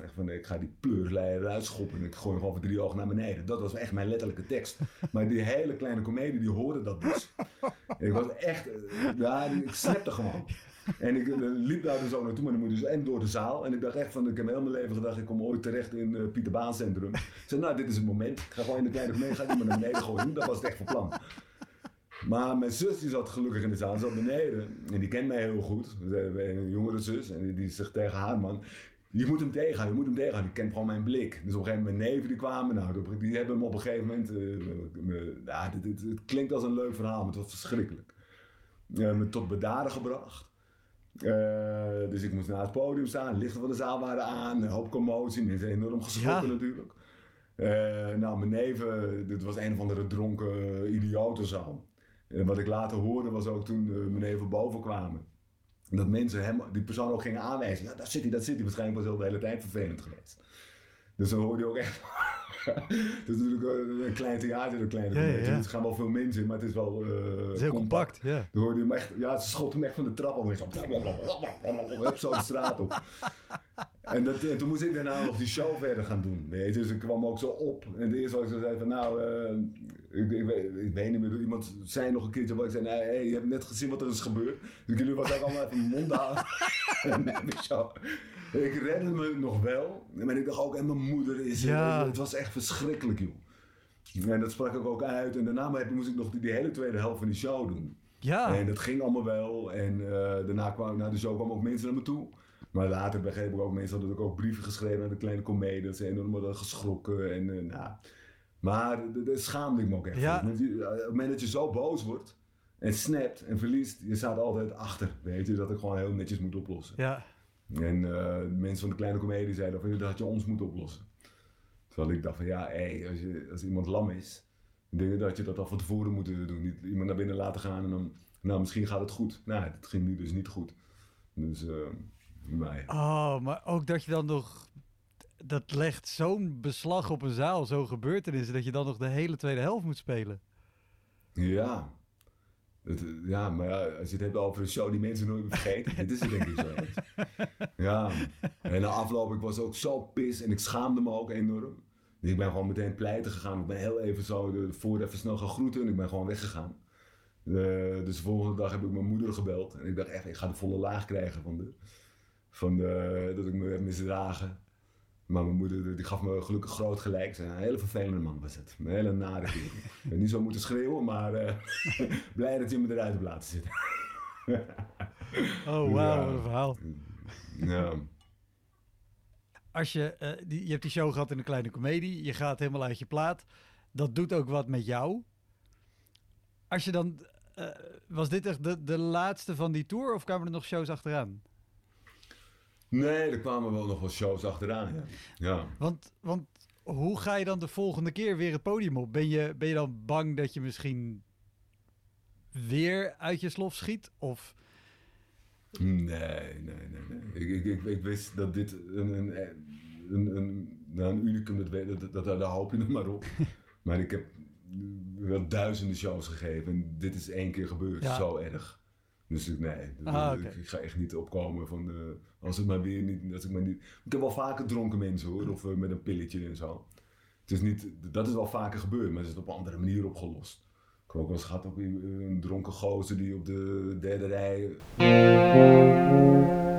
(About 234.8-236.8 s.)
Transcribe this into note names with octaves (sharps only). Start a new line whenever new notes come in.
A#2 F3
C3
C#3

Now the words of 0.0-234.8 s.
Echt van, ik ga die pleursleier eruit schoppen. En ik gooi hem gewoon voor drie ogen naar beneden. Dat was echt mijn letterlijke tekst. Maar die hele kleine komedie, die hoorde dat dus. En ik was echt... eh, Ja, ik snapte gewoon. En ik eh, liep daar dus ook naartoe, maar dan moet dus en door de zaal. En ik dacht echt van, ik heb heel mijn leven gedacht, ik kom ooit terecht in uh, Pieter Baan Centrum. Ik zei, nou, dit is het moment. Ik ga gewoon in de kleine komedie, ga die maar naar beneden gooien. Dat was het echt van plan. Maar mijn zus die zat gelukkig in de zaal, zat beneden. En die kent mij heel goed. Een jongere zus. En die, die zegt tegen haar man... Je moet hem tegengaan, je moet hem tegengaan. Die kent gewoon mijn blik. Dus op een gegeven moment mijn neven die kwamen. Nou, die hebben hem op een gegeven moment... Uh, ja, dit, dit, het klinkt als een leuk verhaal, maar het was verschrikkelijk. Uh, me tot bedaren gebracht. Uh, dus ik moest naar het podium staan. Lichten van de zaal waren aan. Een hoop commotie. Mensen enorm geschrokken ja. natuurlijk. Nou, mijn neven... Dit was een of andere dronken idioot of zo. En wat ik later hoorde was ook toen uh, mijn neven boven kwamen. Dat mensen hem, die persoon ook gingen aanwijzen. Ja, daar zit hij, dat zit hij. Waarschijnlijk was hij de hele tijd vervelend geweest. Dus dan hoorde je ook echt... het is natuurlijk een klein theater, een kleine ja, ja, ja. Er gaan wel veel mensen in, maar het is wel uh, het is heel compact. compact ja. Dan hoorde je hem echt... Ja, ze schot hem echt van de trap af. Zo de straat op. En, dat, en toen moest ik daarna nog die show verder gaan doen. Weet je? Dus ik kwam ook zo op. En het eerste wat ik zo zei van... Nou, uh, ik, ik, ik, ik weet niet meer. Iemand zei nog een keertje... Waar ik zei... Nee, hey, je hebt net gezien wat er is gebeurd. Dus jullie was ook allemaal even mijn mond houden. ik redde me nog wel. Maar ik dacht ook... En mijn moeder is... Ja. Het was echt verschrikkelijk, joh. En dat sprak ik ook uit. En daarna moest ik nog die, die hele tweede helft van die show doen. Ja. En dat ging allemaal wel. En uh, daarna kwam, na de show kwamen ook mensen naar me toe. Maar later begreep ik ook, mensen hadden ook brieven geschreven aan de kleine comedies en enorm hadden geschrokken. En, uh, nou. Maar daar schaamde ik me ook echt Ja. je- Op het moment dat je zo boos wordt en snapt en verliest, je staat altijd achter. Weet je, dat ik gewoon heel netjes moet oplossen. Ja. En eh, mensen van de kleine comedie zeiden van, dat je ons moeten oplossen. Terwijl ik dacht van, ja, als, je, als iemand lam is, dan denk ik dat je dat al van tevoren moet doen. Niet iemand naar binnen laten gaan en dan, nou, misschien gaat het goed. Nou, het ging nu dus niet goed. Dus, eh ja. Oh, maar ook dat je dan nog... Dat legt zo'n beslag op een zaal, zo'n gebeurtenissen... dat je dan nog de hele tweede helft moet spelen. Ja. Het, ja, maar ja, als je het hebt over een show die mensen nooit meer vergeten, dit is het denk ik zo. Ja, en na afloop, ik was ook zo pis en ik schaamde me ook enorm. Dus ik ben gewoon meteen pleiten gegaan. Ik ben heel even zo ervoor even snel gaan groeten en ik ben gewoon weggegaan. Eh, dus de volgende dag heb ik mijn moeder gebeld. En ik dacht echt, ik ga de volle laag krijgen van, de, van de, dat ik me heb misdragen. Maar mijn moeder die gaf me gelukkig groot gelijk. Ze zei, Een hele vervelende man was het. Een hele nare kerel. Ik heb niet zo moeten schreeuwen, maar eh, blij dat je me eruit hebt laten zitten. Oh, wauw, wat een verhaal. Ja. Als je, eh, die, je hebt die show gehad in een kleine komedie, je gaat helemaal uit je plaat. Dat doet ook wat met jou. Als je dan, eh, was dit echt de, de laatste van die tour of kwamen er nog shows achteraan? Nee, er kwamen wel nog wel shows achteraan. Ja. ja. Want, want hoe ga je dan de volgende keer weer het podium op? Ben je, ben je dan bang dat je misschien weer uit je slof schiet? Of Nee, nee, nee. nee. Ik, ik, ik, wist dat dit een, een, een, een, nou, een unicum, dat, dat, dat, daar hoop je nog maar op. maar ik heb wel duizenden shows gegeven en dit is één keer gebeurd, Ja. zo erg. Dus ik, nee, Ah, ik, ga echt niet opkomen van de, als het maar weer niet, als ik maar niet. Ik heb wel vaker dronken mensen hoor, of eh, met een pilletje en zo. Het is niet, dat is wel vaker gebeurd, maar het is op een andere manier opgelost. Ik heb ook wel eens gehad op een dronken gozer die op de derde rij